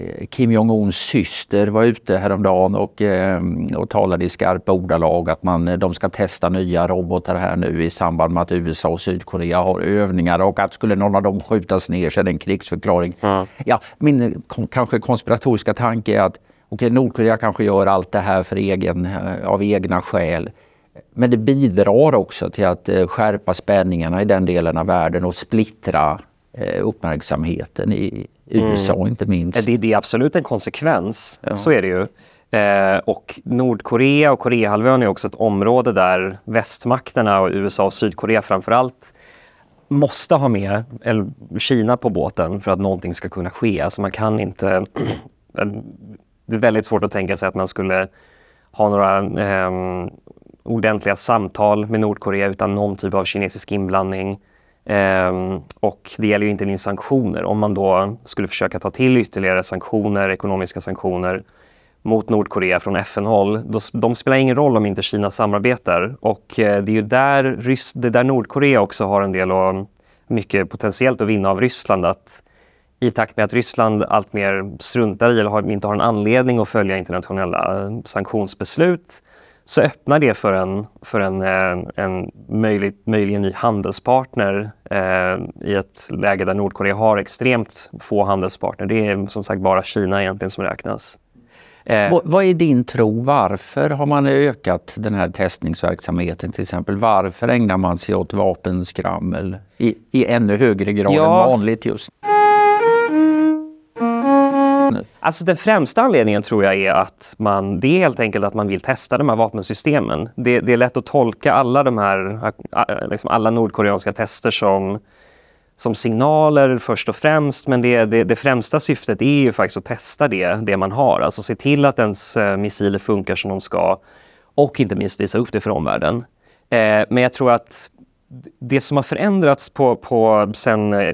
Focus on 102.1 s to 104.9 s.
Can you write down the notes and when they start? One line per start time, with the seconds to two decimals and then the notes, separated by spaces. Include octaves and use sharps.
102.26 G#4
102.83 A#4
103.12 D#4
103.97 A#3
104.26 C#4
104.54 C#4